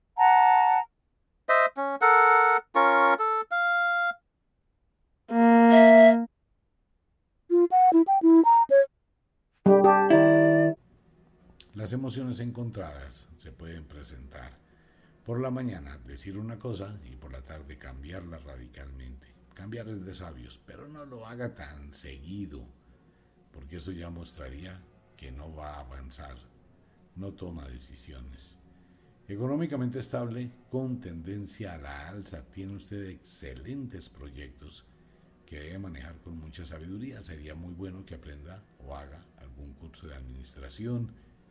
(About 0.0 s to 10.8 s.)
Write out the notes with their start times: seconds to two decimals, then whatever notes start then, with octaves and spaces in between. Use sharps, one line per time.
0.17 F#5 A5 A#5
1.49 C5 D#5 E5
1.77 C#4
2.02 A4 A#4 F#5
2.75 C#4 F4 A#4 C#6
3.19 A4
3.51 F5
5.33 A#3
5.71 E5
7.50 F4
7.72 F#5
7.93 E4
8.08 G5
8.23 E4
8.45 A#5
8.70 C#5
9.66 G3 G4
9.84 G4 A5
10.10 D#3 E4 D5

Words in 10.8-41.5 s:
Las emociones encontradas se pueden presentar. Por la mañana decir una cosa y por la tarde cambiarla radicalmente. Cambiar es de sabios, pero no lo haga tan seguido, porque eso ya mostraría que no va a avanzar, no toma decisiones. Económicamente estable, con tendencia a la alza, tiene usted excelentes proyectos que debe manejar con mucha sabiduría. Sería muy bueno que aprenda o haga algún curso de administración,